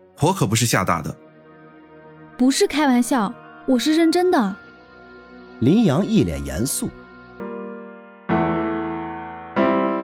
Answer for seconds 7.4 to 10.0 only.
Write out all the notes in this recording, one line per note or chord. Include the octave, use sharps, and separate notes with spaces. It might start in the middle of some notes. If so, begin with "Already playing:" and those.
Already playing: G3 A#3 F4
E2 E3 A3
G3 C4 E4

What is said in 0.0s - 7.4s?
我可不是吓大的。”不是开玩笑，我是认真的。林阳一脸严肃